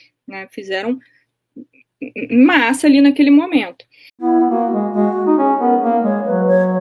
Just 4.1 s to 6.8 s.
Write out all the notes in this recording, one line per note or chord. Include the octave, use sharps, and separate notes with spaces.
B3 E4
B3
A#3 F#4
G#3
G#3 F#4
D#4
C#4 G#4
B3 A#4
A#3 A#4
G#3 C#5
F#3 B4
C#5